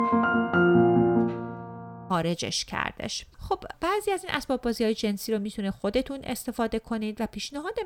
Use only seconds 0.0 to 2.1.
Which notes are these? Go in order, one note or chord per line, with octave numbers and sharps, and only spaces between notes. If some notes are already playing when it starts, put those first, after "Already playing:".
Already playing: A#3 C6
A#3
F6
A#3
F3 F6
A#2
A#2
A#3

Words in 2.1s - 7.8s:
خارجش کردش. خب بعضی از این اسباب بازی های جنسی رو می‌تونه خودتون استفاده کنید و پیشنهاد